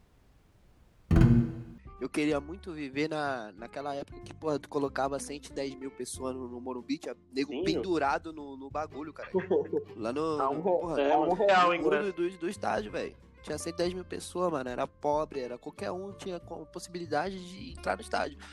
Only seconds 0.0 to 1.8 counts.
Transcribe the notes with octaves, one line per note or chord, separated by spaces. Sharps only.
E2
E3
A#2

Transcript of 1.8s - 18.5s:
Eu queria muito viver na, naquela época que, porra, tu colocava 110 mil pessoas no, no Morumbi, tinha nego Sim, pendurado no, no bagulho, cara. Lá no. É um, porra, é um real, hein, do, do, do estádio, velho. Tinha 110 mil pessoas, mano. Era pobre, era qualquer um tinha possibilidade de entrar no estádio.